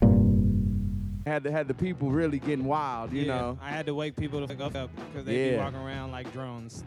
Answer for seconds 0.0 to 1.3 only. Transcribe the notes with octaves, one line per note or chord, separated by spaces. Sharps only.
F1 G2 A#2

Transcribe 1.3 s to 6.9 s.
Had the had the people really getting wild. You yeah, know. I had to wake people to go up because they be walking around like drones.